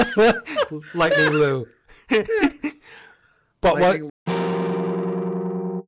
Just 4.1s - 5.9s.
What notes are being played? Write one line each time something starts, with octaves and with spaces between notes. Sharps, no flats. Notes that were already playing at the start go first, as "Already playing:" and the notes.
F3 F#3 G4 A#4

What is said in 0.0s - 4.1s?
Lightning Lou. but Lightning what?